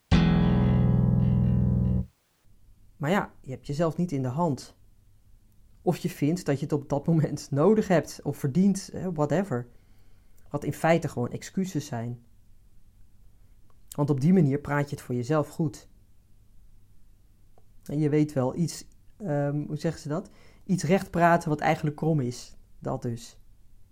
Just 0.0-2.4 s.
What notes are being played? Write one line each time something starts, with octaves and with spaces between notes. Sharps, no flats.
E1 B1 E3 G#3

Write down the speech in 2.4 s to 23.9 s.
Maar ja, je hebt jezelf niet in de hand. Of je vindt dat je het op dat moment nodig hebt of verdient, whatever. Wat in feite gewoon excuses zijn. Want op die manier praat je het voor jezelf goed. En je weet wel, iets, um, hoe zeggen ze dat? Iets recht praten wat eigenlijk krom is. Dat dus.